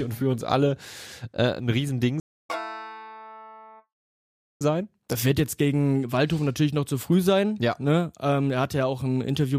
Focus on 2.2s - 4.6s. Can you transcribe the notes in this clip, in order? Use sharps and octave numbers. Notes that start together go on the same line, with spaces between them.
A3 E4 F5 C#6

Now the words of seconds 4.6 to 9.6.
sein. Das wird jetzt gegen Waldhof natürlich noch zu früh sein. Ja. Ne? Ähm, er hatte ja auch ein Interview